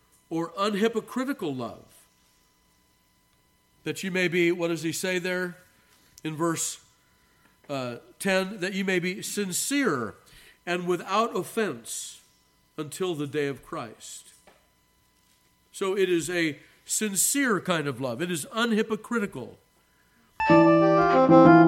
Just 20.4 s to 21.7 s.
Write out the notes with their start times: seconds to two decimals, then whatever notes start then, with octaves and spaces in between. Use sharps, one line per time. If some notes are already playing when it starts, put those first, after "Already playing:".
Already playing: A5
20.49 E3 D5
20.66 D5
20.81 G4
20.97 F4
21.13 C4
21.29 E3 C4
21.45 E3 F4